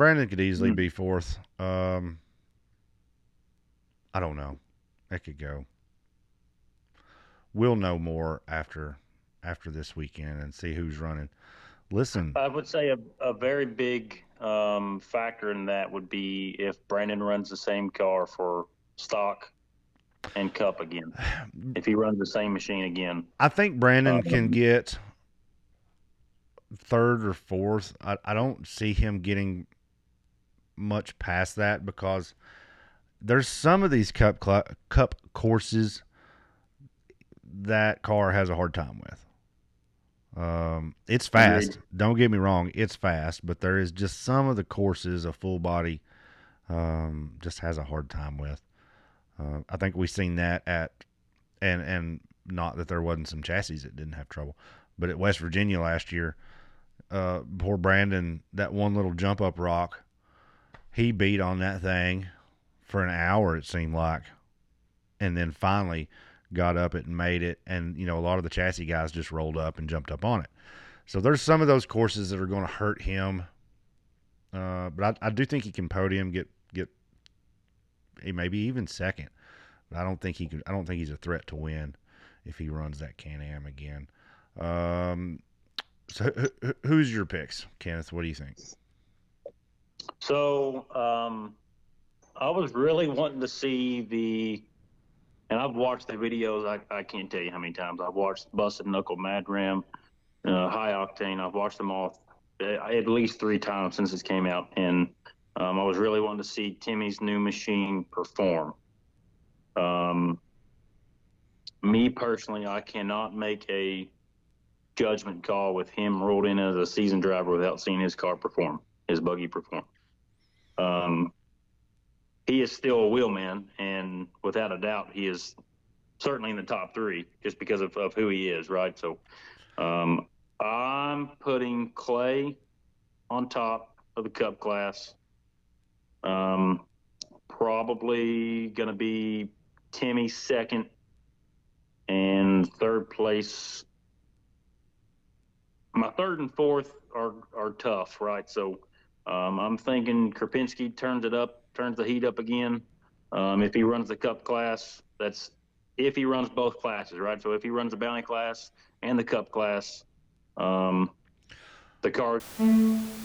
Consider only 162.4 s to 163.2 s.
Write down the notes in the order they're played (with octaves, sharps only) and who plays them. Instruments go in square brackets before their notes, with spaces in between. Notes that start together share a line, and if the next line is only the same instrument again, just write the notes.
[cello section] A3